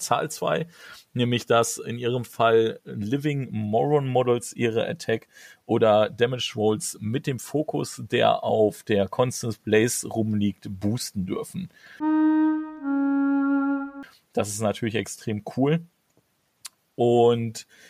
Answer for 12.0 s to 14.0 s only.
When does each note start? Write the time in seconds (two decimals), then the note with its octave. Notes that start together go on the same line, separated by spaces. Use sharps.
12.02 D#4
12.80 C#4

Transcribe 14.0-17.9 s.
Das ist natürlich extrem cool. Und